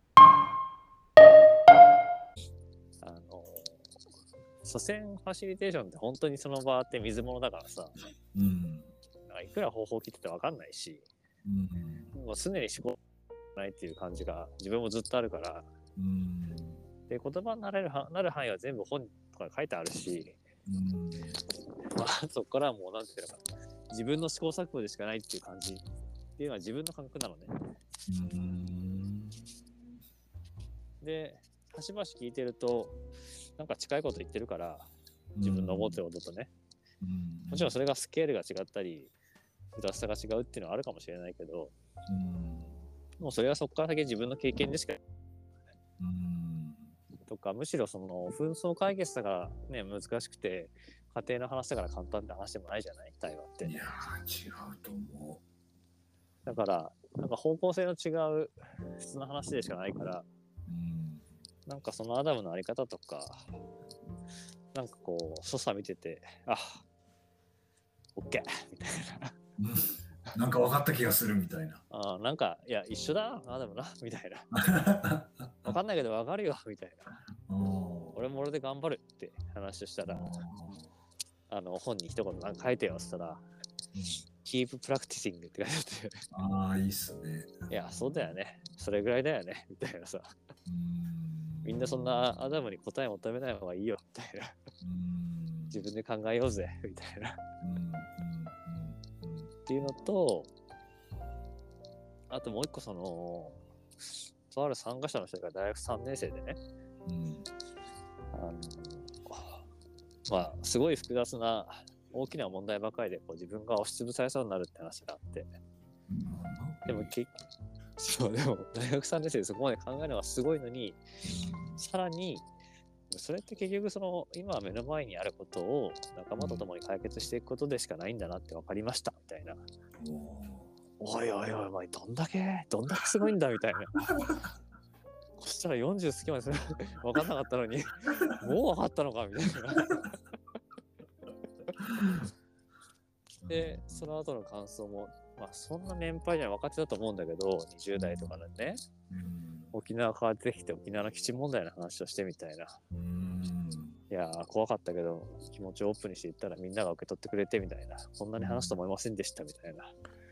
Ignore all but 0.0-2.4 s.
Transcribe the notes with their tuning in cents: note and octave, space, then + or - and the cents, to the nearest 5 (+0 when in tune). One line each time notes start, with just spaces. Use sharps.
C6 +35
D#5 -5
F5 +20